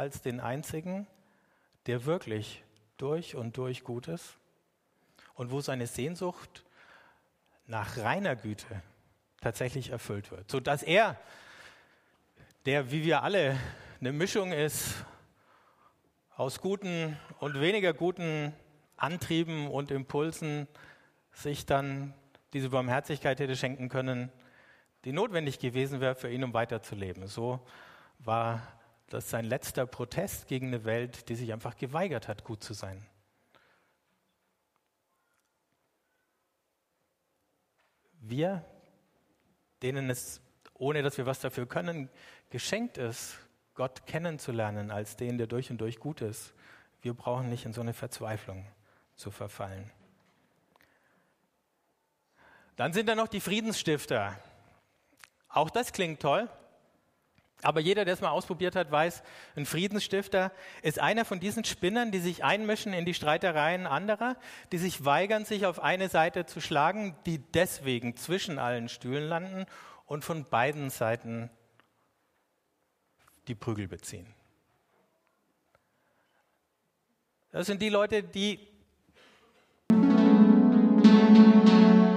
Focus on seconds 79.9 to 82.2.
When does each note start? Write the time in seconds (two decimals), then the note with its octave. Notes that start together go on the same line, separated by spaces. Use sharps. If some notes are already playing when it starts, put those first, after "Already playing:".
Already playing: F#3 A3
80.03 C#4
80.10 B3
80.18 A3
80.26 G#3
80.72 G#3
80.98 G#3
81.04 F#3 A3
81.35 F#3 A3
81.66 F#3 A3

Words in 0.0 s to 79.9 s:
als den einzigen, der wirklich durch und durch gut ist und wo seine Sehnsucht nach reiner Güte tatsächlich erfüllt wird, so dass er, der wie wir alle eine Mischung ist aus guten und weniger guten Antrieben und Impulsen, sich dann diese Barmherzigkeit hätte schenken können, die notwendig gewesen wäre für ihn, um weiterzuleben. So war das sein letzter Protest gegen eine Welt, die sich einfach geweigert hat, gut zu sein. Wir, denen es, ohne dass wir was dafür können, geschenkt ist, Gott kennenzulernen als den, der durch und durch gut ist, wir brauchen nicht in so eine Verzweiflung zu verfallen. Dann sind da noch die Friedensstifter. Auch das klingt toll. Aber jeder, der es mal ausprobiert hat, weiß, ein Friedensstifter ist einer von diesen Spinnern, die sich einmischen in die Streitereien anderer, die sich weigern, sich auf eine Seite zu schlagen, die deswegen zwischen allen Stühlen landen und von beiden Seiten die Prügel beziehen. Das sind die Leute, die